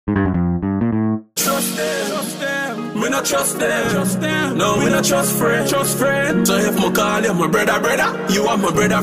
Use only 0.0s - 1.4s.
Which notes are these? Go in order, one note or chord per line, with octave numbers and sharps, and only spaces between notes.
G#2
G2
F#2
F2
G2
A#2
A2